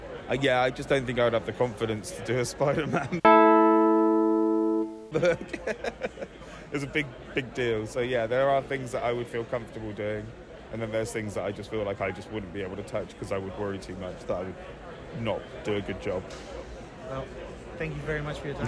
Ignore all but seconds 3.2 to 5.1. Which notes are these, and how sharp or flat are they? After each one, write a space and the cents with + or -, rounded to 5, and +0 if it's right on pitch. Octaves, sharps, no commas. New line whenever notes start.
A3 +5 E4 +0 A4 -10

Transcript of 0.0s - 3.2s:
Uh, yeah, I just don't think I would have the confidence to do a Spider-Man